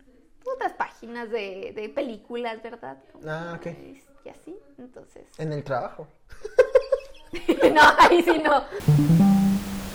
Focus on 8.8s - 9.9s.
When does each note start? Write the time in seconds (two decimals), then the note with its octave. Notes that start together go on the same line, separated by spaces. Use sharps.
8.88 D3
8.98 D4
9.09 E3
9.19 G3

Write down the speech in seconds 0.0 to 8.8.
otras páginas de, de películas, ¿verdad? Como Ah, ok. es- Y así, entonces. En el trabajo. no, ahí sí no.